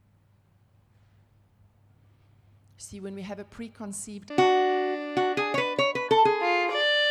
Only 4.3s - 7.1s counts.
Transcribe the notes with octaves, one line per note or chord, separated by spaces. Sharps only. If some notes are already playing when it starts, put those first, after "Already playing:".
Already playing: D4
F#4
F#4
G#4
C#5
B4
C#5
B4
A4
G#4
F4
D5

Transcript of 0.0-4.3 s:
See, when we have a preconceived